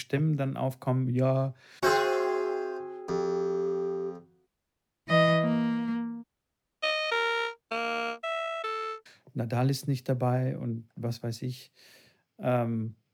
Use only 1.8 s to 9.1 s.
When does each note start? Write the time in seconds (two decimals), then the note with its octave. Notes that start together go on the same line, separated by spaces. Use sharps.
1.83 C4 F4 F#4 G#4 C5 E5
3.08 F2 G4
5.08 E3 D#5
5.43 A#3
6.83 D#5
7.11 A#4
7.71 A#3
8.23 E5
8.64 A4